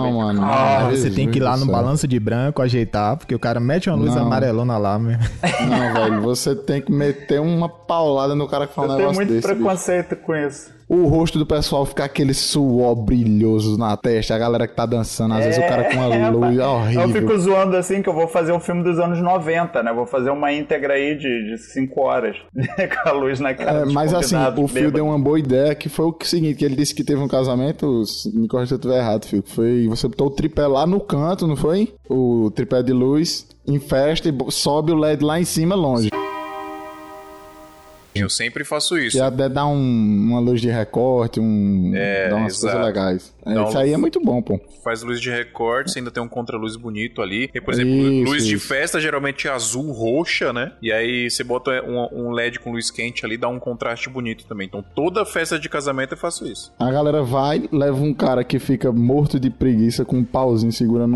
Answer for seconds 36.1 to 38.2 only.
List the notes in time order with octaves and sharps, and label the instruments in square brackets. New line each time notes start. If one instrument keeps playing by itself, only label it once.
[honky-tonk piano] D#4 G4 G5 B5 C6